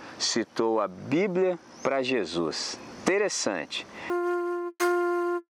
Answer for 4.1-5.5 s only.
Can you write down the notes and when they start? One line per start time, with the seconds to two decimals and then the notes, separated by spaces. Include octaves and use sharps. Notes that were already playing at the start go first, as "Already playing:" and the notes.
Already playing: F4
4.80 F4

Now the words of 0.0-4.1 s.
citou a Bíblia para Jesus. Interessante